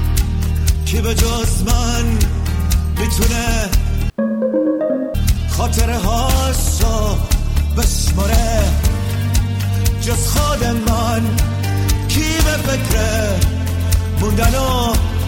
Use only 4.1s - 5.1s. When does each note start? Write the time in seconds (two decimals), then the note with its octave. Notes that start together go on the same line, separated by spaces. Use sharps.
4.18 A3 C#5
4.42 C5
4.54 D#4 C5
4.66 C#5
4.81 D#5
4.90 C4 C#5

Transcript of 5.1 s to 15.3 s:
خاطره هاشو بشماره؟ جز خود من کی به فکر موندن و